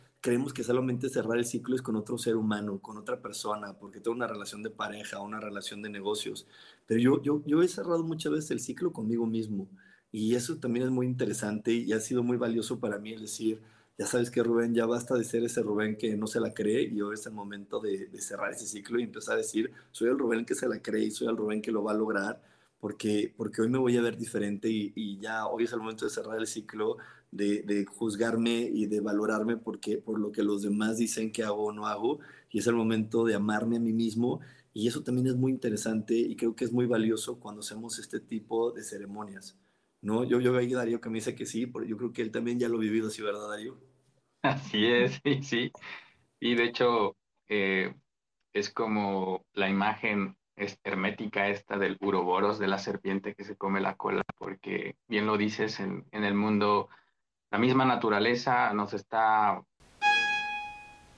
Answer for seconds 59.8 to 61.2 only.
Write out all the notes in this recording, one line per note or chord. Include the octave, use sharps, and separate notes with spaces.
G#5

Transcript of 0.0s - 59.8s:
creemos que solamente cerrar el ciclo es con otro ser humano, con otra persona, porque tengo una relación de pareja, una relación de negocios. Pero yo, yo, yo he cerrado muchas veces el ciclo conmigo mismo. Y eso también es muy interesante y ha sido muy valioso para mí el decir, ya sabes que Rubén, ya basta de ser ese Rubén que no se la cree y hoy es el momento de, cerrar ese ciclo y empezar a decir, soy el Rubén que se la cree y soy el Rubén que lo va a lograr porque, porque hoy me voy a ver diferente y, ya hoy es el momento de cerrar el ciclo de, juzgarme y de valorarme porque, por lo que los demás dicen que hago o no hago, y es el momento de amarme a mí mismo, y eso también es muy interesante y creo que es muy valioso cuando hacemos este tipo de ceremonias. ¿no? Yo, yo veo a Darío que me dice que sí, pero yo creo que él también ya lo ha vivido así, ¿verdad, Darío? Así es, sí, sí. Y de hecho, eh, es como la imagen hermética esta del uroboros, de la serpiente que se come la cola, porque bien lo dices, en, en el mundo la misma naturaleza nos está